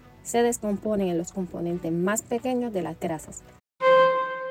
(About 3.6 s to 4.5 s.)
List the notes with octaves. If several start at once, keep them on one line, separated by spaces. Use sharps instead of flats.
C5